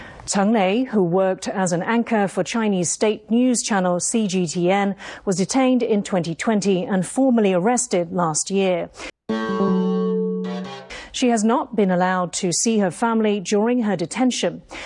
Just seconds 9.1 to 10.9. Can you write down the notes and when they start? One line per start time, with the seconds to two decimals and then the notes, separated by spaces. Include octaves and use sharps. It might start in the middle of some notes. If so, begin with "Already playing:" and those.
9.29 A2 A3
9.49 G3
9.60 G3
9.68 F#3
10.44 A#2
10.64 C3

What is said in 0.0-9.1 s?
Cheng Lei, who worked as an anchor for Chinese state news channel CGTN, was detained in 2020 and formally arrested last year.